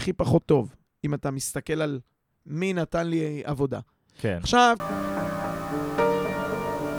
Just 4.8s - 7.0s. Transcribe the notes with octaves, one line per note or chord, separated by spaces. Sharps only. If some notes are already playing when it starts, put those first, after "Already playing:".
Already playing: A1 D5
G2
A1
A1
D3
F#2 A#4 D5
G1
G1
D3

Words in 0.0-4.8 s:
הכי פחות טוב, אם אתה מסתכל על מי נתן לי עבודה. כן. עכשיו